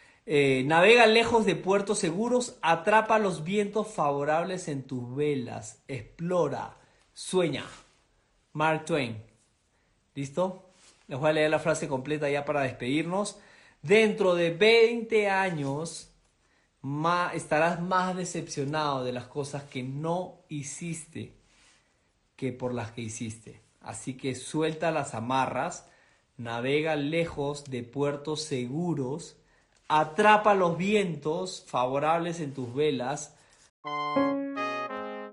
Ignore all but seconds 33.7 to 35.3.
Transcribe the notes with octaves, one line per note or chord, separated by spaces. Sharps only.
D3 C6
C#4
B2 G#4 D#5
G#3 C4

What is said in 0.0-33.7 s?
eh, navega lejos de puertos seguros, atrapa los vientos favorables en tus velas, explora, sueña. Mark Twain. ¿Listo? Les voy a leer la frase completa ya para despedirnos. Dentro de 20 años estarás más decepcionado de las cosas que no hiciste que por las que hiciste. Así que suelta las amarras, navega lejos de puertos seguros, atrapa los vientos favorables en tus velas.